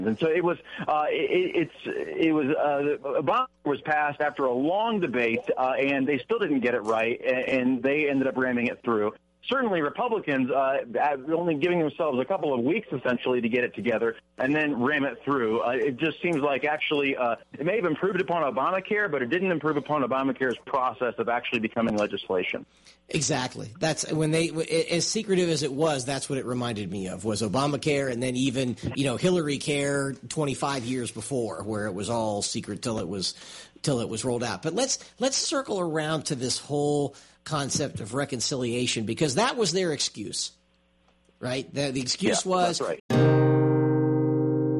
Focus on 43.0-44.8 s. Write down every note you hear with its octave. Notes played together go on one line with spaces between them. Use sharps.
C3 D#3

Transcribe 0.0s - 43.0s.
And so it was uh, it, it's it was uh, Obama was passed after a long debate, uh, and they still didn't get it right, and, and they ended up ramming it through certainly Republicans uh, only giving themselves a couple of weeks essentially to get it together and then ram it through. Uh, it just seems like actually uh, it may have improved upon Obamacare, but it didn't improve upon Obamacare's process of actually becoming legislation. Exactly. That's when they, as secretive as it was, that's what it reminded me of was Obamacare, and then even you know Hillary Care 25 years before, where it was all secret till it was till it was rolled out. But let's let's circle around to this whole concept of reconciliation because that was their excuse. Right? The, the excuse yeah, was right.